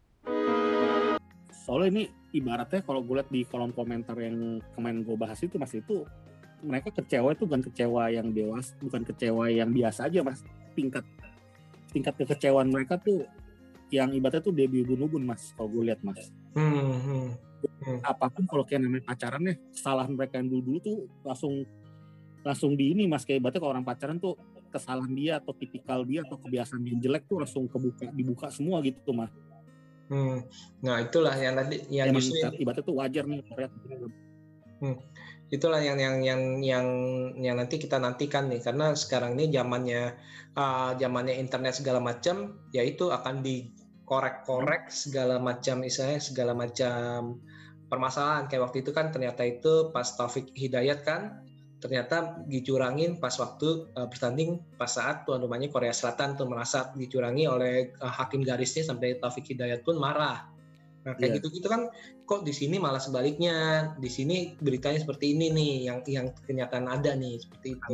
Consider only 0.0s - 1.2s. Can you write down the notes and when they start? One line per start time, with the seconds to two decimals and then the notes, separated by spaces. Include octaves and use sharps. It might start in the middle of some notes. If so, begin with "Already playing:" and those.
0.27 B3 D#4 G#4 B4 D#5
0.47 A#3
0.81 A#3
0.89 B3